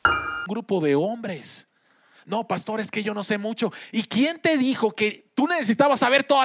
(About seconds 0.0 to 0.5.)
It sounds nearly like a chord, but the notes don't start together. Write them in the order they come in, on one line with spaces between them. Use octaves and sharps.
F6 D#6 D7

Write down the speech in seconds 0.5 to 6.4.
grupo de hombres. No, pastor, es que yo no sé mucho. ¿Y quién te dijo que tú necesitabas saber toda